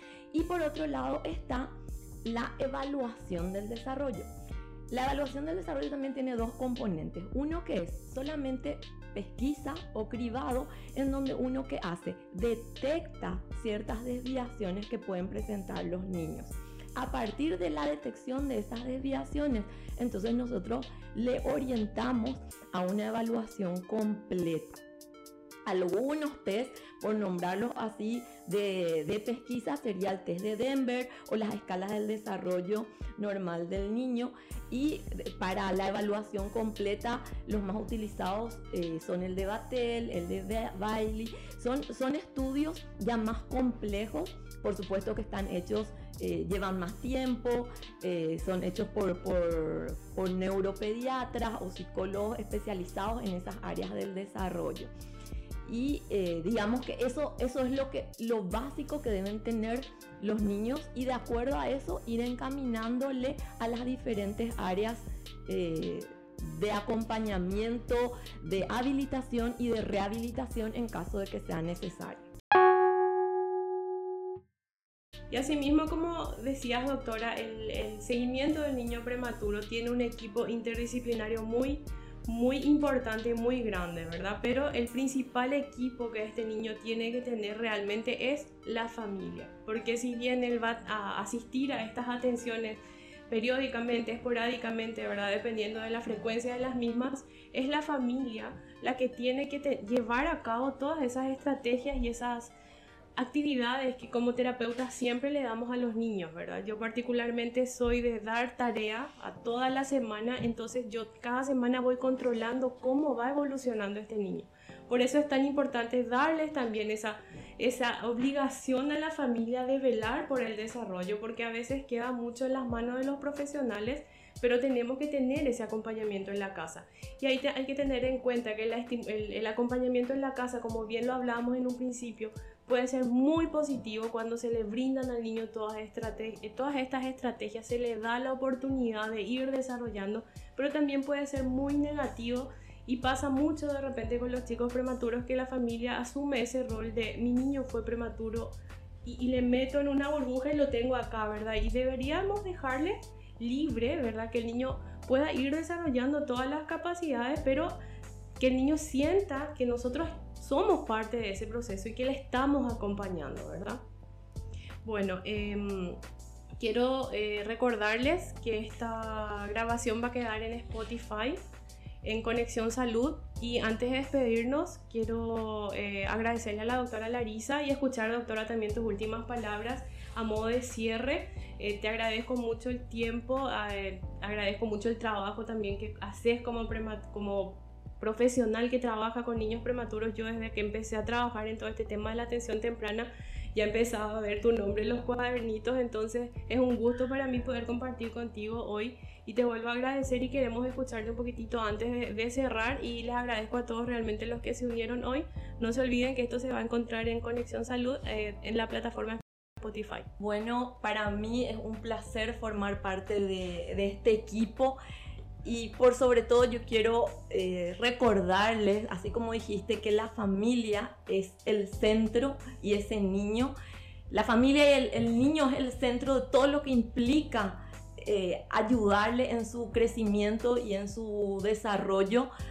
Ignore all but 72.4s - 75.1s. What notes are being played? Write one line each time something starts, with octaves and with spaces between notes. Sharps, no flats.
F#4 G#5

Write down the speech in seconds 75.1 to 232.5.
Y asimismo, como decías doctora, el, seguimiento del niño prematuro tiene un equipo interdisciplinario muy muy importante, muy grande, ¿verdad? Pero el principal equipo que este niño tiene que tener realmente es la familia, porque si bien él va a asistir a estas atenciones periódicamente, esporádicamente, ¿verdad? Dependiendo de la frecuencia de las mismas, es la familia la que tiene que llevar a cabo todas esas estrategias y esas actividades que como terapeuta siempre le damos a los niños, ¿verdad? Yo particularmente soy de dar tarea a toda la semana, entonces yo cada semana voy controlando cómo va evolucionando este niño. Por eso es tan importante darles también esa, esa obligación a la familia de velar por el desarrollo, porque a veces queda mucho en las manos de los profesionales pero tenemos que tener ese acompañamiento en la casa. Y ahí hay que tener en cuenta que el, el, acompañamiento en la casa, como bien lo hablábamos en un principio, puede ser muy positivo cuando se le brindan al niño todas, todas estas estrategias, se le da la oportunidad de ir desarrollando, pero también puede ser muy negativo y pasa mucho de repente con los chicos prematuros que la familia asume ese rol de mi niño fue prematuro y, y le meto en una burbuja y lo tengo acá, ¿verdad? Y deberíamos dejarle libre, ¿verdad? Que el niño pueda ir desarrollando todas las capacidades, pero que el niño sienta que nosotros somos parte de ese proceso y que le estamos acompañando, ¿verdad? Bueno, em, quiero eh, recordarles que esta grabación va a quedar en Spotify en Conexión Salud. Y antes de despedirnos, quiero eh, agradecerle a la doctora Larisa y escuchar, doctora, también tus últimas palabras a modo de cierre. Eh, te agradezco mucho el tiempo, agradezco mucho el trabajo también que haces como, como profesional que trabaja con niños prematuros, yo desde que empecé a trabajar en todo este tema de la atención temprana, ya he empezado a ver tu nombre en los cuadernitos, entonces es un gusto para mí poder compartir contigo hoy y te vuelvo a agradecer y queremos escucharte un poquitito antes de, cerrar y les agradezco a todos realmente los que se unieron hoy. No se olviden que esto se va a encontrar en Conexión Salud eh, en la plataforma Spotify. Bueno, para mí es un placer formar parte de, de este equipo. Y por sobre todo yo quiero eh, recordarles, así como dijiste, que la familia es el centro y ese niño, la familia y el, niño es el centro de todo lo que implica eh, ayudarle en su crecimiento y en su desarrollo